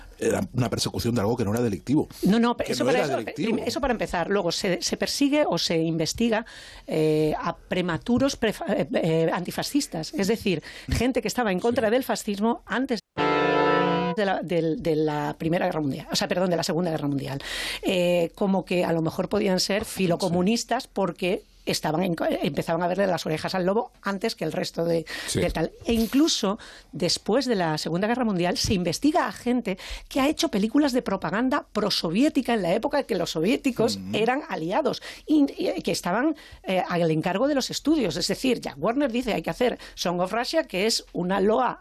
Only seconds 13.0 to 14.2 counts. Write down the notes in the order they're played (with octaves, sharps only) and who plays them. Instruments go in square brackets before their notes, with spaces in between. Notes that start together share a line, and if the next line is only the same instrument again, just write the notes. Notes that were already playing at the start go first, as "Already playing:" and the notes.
[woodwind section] D#2 A4 [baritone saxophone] D3 [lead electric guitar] F3 [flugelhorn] B4